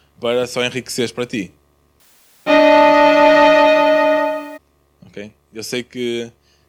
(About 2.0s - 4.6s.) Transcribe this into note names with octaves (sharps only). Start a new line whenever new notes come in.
D4 D#5